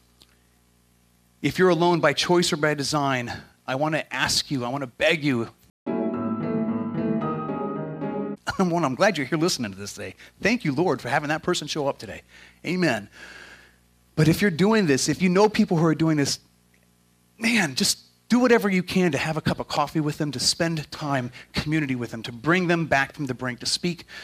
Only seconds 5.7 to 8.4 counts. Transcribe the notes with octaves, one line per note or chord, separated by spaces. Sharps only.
F#3 A3 C#4 E4
A2 E6
E3 A3
A2
E3 A3
D#3 D#6
G#3 C#4
D#3
G#3 C#4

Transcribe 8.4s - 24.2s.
I'm glad you're here listening to this today. Thank you, Lord, for having that person show up today. Amen. But if you're doing this, if you know people who are doing this, man, just do whatever you can to have a cup of coffee with them, to spend time, community with them, to bring them back from the brink, to speak